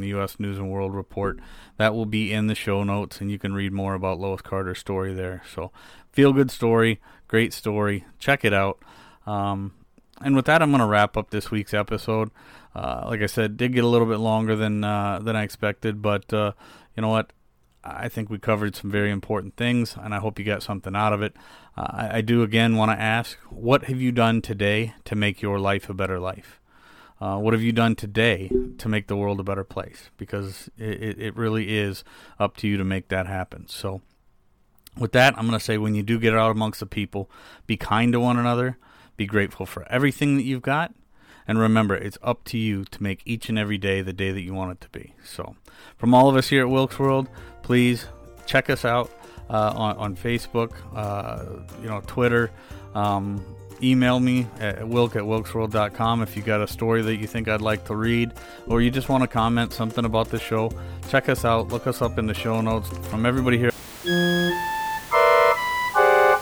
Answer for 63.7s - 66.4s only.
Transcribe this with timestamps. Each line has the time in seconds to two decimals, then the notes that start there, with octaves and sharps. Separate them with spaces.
64.06 F3 G#6
64.49 A5
65.12 A#4 B4 D5 E5 C6
65.56 B5
65.95 G4 G#4 C5 D5 F#5